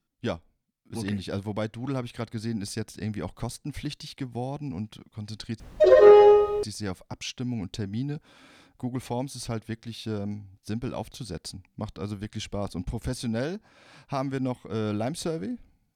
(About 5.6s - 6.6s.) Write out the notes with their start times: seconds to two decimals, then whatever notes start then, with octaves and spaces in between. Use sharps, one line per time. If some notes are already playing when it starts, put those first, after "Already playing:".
5.79 D#5
5.84 F#4
5.90 C5
5.95 D#5
6.00 G#4